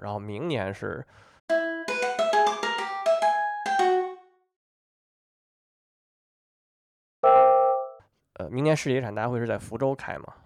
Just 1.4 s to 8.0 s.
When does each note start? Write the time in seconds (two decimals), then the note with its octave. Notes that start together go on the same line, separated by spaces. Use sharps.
1.50 E4
1.88 B4
2.02 F#5
2.19 E5
2.33 G#4
2.47 D6
2.63 A#4
2.78 G4
3.06 E5
3.22 G#5
3.66 G5
3.79 F#4
7.23 A#4 C5 E5 G5 D6 E6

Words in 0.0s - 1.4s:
然后明年是，